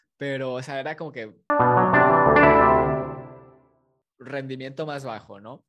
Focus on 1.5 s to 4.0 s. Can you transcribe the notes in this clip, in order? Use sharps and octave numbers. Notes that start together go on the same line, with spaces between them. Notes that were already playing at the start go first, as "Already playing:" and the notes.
Already playing: D4
B2
F#3
C3 D4
E3
D2
D4
D2 E4
C3